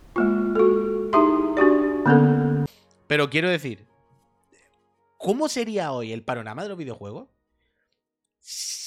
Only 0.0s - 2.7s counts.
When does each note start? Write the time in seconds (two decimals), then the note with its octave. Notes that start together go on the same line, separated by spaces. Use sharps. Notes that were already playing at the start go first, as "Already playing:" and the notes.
0.16 G#3 A#3 F4
0.55 F#4 A4
1.13 D#4 E4 G4 G#4 E5 C6
1.57 D4 F#4 G4 D5
2.06 D3 A#3 B3 C#4 A4 A#4